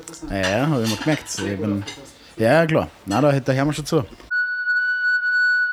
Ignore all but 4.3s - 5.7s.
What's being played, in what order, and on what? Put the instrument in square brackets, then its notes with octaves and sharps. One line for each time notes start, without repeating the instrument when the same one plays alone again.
[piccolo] F#6
F#6
F#6